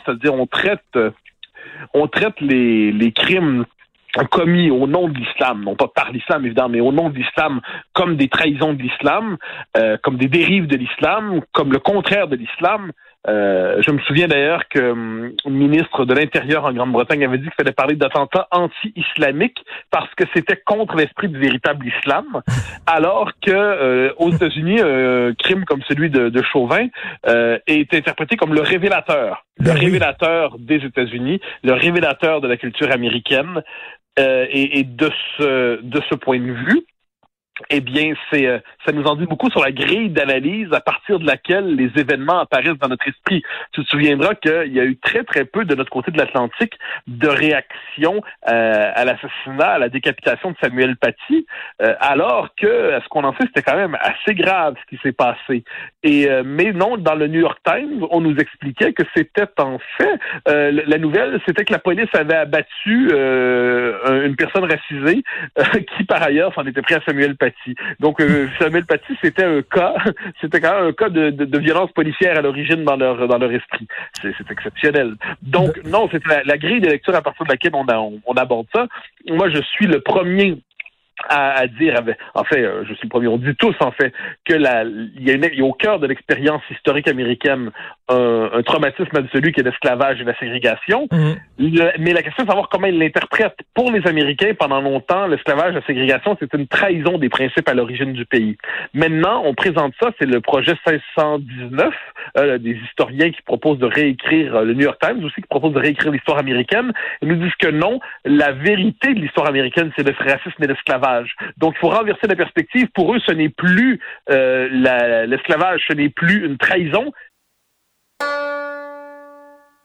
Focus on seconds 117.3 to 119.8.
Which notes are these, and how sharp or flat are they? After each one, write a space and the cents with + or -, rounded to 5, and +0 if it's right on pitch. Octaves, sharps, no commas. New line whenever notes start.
D4 -35